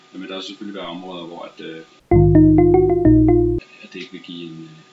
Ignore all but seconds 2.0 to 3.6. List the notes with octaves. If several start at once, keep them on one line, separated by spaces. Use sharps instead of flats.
A#1 G#2 D#3 F4
D#4
F4
F#4
F4
A#1 A#2 D#4
F4